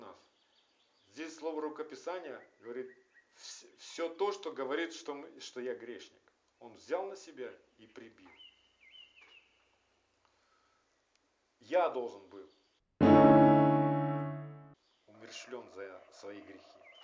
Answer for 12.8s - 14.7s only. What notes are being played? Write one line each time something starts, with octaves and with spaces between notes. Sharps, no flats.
D3 A3 C#4 D#4 E4